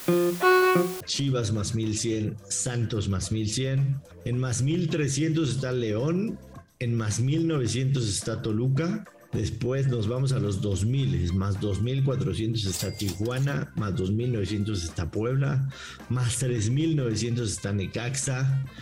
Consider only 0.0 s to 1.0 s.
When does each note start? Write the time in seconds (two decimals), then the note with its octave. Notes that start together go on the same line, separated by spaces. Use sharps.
0.08 F3
0.41 F#4
0.75 F3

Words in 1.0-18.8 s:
Chivas más 1100, Santos más 1100. En más 1300 está León, en más 1900 está Toluca, Después nos vamos a los 2000, más 2400 está Tijuana, más 2900 está Puebla, más 3900 está Necaxa,